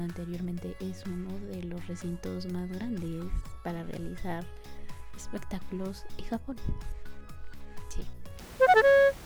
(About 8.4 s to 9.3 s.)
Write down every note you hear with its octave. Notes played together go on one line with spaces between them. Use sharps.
C5
F#5
A4
C#5